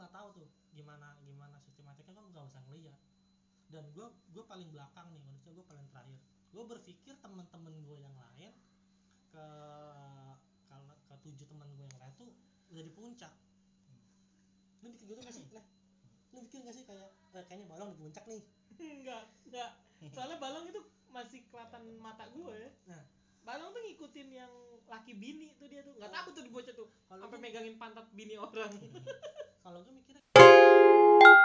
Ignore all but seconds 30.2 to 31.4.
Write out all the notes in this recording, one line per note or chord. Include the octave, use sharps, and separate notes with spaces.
F4 G4 G#4 C5
G5 F6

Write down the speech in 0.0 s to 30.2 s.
nggak tahu tuh gimana gimana sistematiknya kan nggak usah ngeliat. Dan gua gua paling belakang nih manusia gua paling terakhir. Gua berpikir teman-teman gua yang lain ke kalau ke tujuh teman gua yang lain tuh udah di puncak. Lu bikin gitu nggak sih? Nah lu bikin nggak sih kayak eh, kayaknya balong di puncak nih. Enggak enggak soalnya balong itu masih kelihatan mata gue ya. Nah. Balong tuh ngikutin yang laki bini tuh dia tuh. Nggak takut tuh di bocah tuh. Kalau sampai megangin pantat bini orang. Kalau gue mikirnya